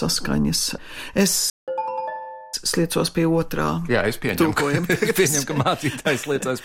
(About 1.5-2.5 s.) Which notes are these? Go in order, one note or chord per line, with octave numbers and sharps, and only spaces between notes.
C5
A5
B5
A5
D#5